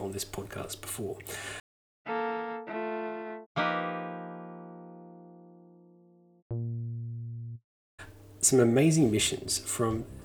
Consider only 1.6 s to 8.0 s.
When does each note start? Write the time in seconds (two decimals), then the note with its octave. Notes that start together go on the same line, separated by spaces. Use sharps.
2.06 A#3 A4
2.67 A3 F4
3.56 F3 A#3 D#4 G4 B4
6.51 A#2